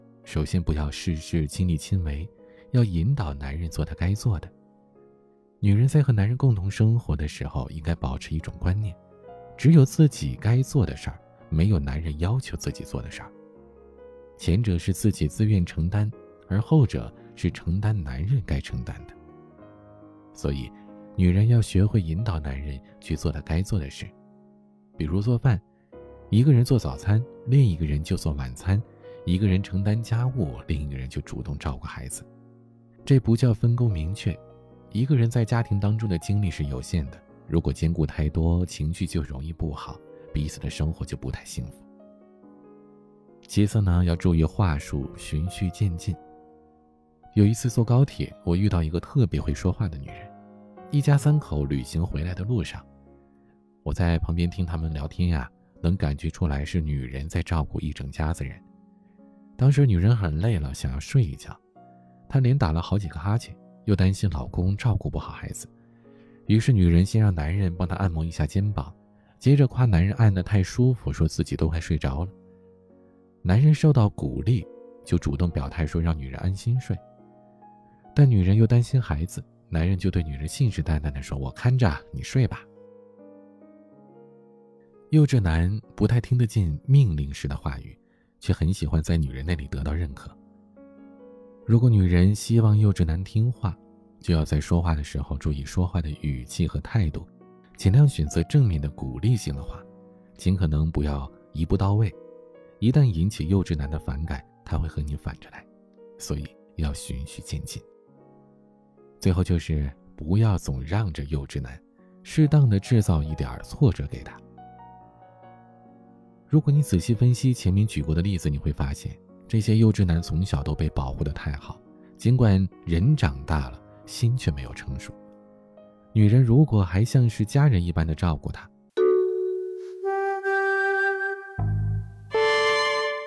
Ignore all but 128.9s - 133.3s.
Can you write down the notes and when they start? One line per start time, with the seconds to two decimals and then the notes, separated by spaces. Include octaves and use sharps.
128.97 F#4 A4
130.03 G4
130.44 G4 G6
131.59 G#1
132.34 A4 D5 C6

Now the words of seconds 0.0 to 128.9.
首先不要事事亲力亲为，要引导男人做他该做的。女人在和男人共同生活的时候，应该保持一种观念：只有自己该做的事儿，没有男人要求自己做的事儿。前者是自己自愿承担。而后者是承担男人该承担的，所以，女人要学会引导男人去做他该做的事，比如做饭，一个人做早餐，另一个人就做晚餐；一个人承担家务，另一个人就主动照顾孩子。这不叫分工明确，一个人在家庭当中的精力是有限的，如果兼顾太多，情绪就容易不好，彼此的生活就不太幸福。其次呢，要注意话术，循序渐进。有一次坐高铁，我遇到一个特别会说话的女人。一家三口旅行回来的路上，我在旁边听他们聊天呀，能感觉出来是女人在照顾一整家子人。当时女人很累了，想要睡一觉，她连打了好几个哈欠，又担心老公照顾不好孩子，于是女人先让男人帮她按摩一下肩膀，接着夸男人按得太舒服，说自己都快睡着了。男人受到鼓励，就主动表态说让女人安心睡。但女人又担心孩子，男人就对女人信誓旦旦地说：“我看着，你睡吧。”幼稚男不太听得进命令式的话语，却很喜欢在女人那里得到认可。如果女人希望幼稚男听话，就要在说话的时候注意说话的语气和态度，尽量选择正面的鼓励性的话，尽可能不要一步到位。一旦引起幼稚男的反感，他会和你反着来，所以要循序渐进。最后就是不要总让着幼稚男，适当的制造一点挫折给他。如果你仔细分析前面举过的例子，你会发现这些幼稚男从小都被保护的太好，尽管人长大了，心却没有成熟。女人如果还像是家人一般的照顾他，